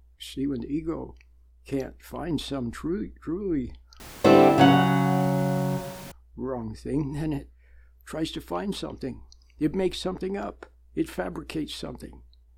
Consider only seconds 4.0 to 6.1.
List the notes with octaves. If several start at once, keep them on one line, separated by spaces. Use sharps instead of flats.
D3 G3 C4 E4
C#3 F#3 F#5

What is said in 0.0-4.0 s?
See, when the ego can't find some truly, truly